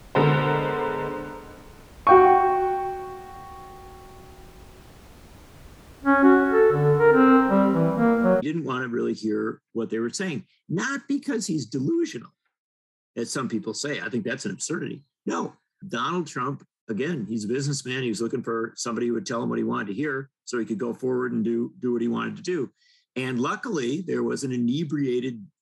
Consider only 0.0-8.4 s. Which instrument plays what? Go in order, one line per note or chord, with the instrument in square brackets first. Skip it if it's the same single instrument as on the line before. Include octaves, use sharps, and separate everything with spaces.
[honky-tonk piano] D3 G#3 B3 A#4 C5
[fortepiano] F#4 G5 C#6
[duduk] C#4
F#4
A4
D3
A#4
C4
G3
E3
A#3
F#3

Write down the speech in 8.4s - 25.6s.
didn't want to really hear what they were saying, not because he's delusional, as some people say. I think that's an absurdity. No, Donald Trump, again, he's a businessman. He was looking for somebody who would tell him what he wanted to hear so he could go forward and do, do what he wanted to do. And luckily, there was an inebriated